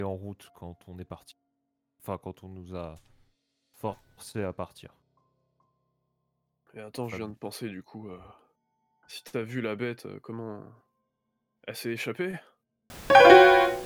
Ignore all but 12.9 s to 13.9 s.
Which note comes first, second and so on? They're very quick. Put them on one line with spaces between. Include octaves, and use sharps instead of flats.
C#5 G5 B4 F4 F#4